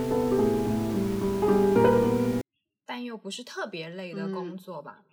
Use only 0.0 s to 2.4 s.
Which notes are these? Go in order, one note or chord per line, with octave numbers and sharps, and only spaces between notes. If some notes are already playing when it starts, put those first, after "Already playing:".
Already playing: C3 B3 A4
B3 A4
G4
A2 G#4
A2
G3
G3
G#4
G3 G4
A#2 A#4
B4
A#4
B3